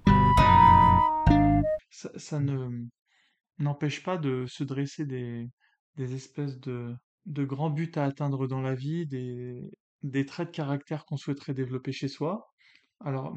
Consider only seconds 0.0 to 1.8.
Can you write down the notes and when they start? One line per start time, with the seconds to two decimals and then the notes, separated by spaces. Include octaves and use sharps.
0.07 G1 B2 G3 B5
0.37 F1 F#2 A#2 D#4
1.26 G#1 D4 F5
1.62 D#5